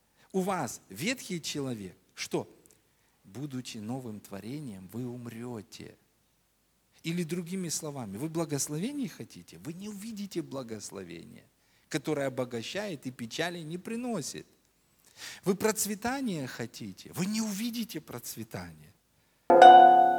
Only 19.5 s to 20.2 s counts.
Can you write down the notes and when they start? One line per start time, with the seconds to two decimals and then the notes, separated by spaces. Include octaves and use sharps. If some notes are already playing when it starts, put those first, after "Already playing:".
Already playing: C#3 F3 B3
19.62 F#5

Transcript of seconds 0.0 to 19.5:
у вас ветхий человек, что? Будучи новым творением, вы умрете– или другими словами, вы благословений хотите, вы не увидите благословения, которое обогащает и печали не приносит. Вы процветания хотите, вы не увидите процветания.